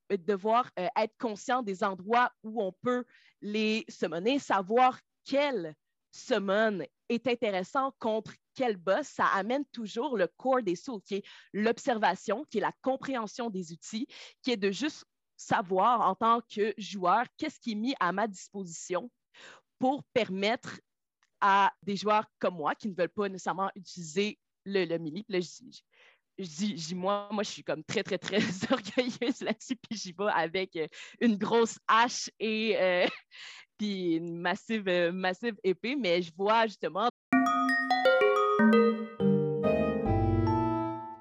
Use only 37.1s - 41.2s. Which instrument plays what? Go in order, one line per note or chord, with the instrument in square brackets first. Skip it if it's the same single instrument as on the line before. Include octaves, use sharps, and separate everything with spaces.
[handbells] C4
D#6
A#6
F#5
C5
G#4
D#6
A3
A#4
[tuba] D3 [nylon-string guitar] G3 [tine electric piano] A#4
[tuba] D#2 [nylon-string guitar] G#3 A3 C4 [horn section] D#5
[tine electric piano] G#1 G2 [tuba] A#2 [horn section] E4 [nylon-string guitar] G5
[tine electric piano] A5